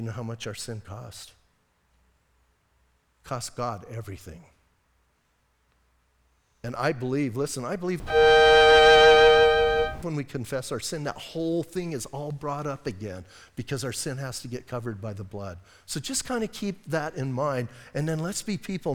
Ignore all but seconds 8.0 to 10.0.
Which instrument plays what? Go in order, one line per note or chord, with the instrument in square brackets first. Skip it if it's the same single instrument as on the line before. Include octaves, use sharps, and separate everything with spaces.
[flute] A#4 [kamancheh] D#5 G5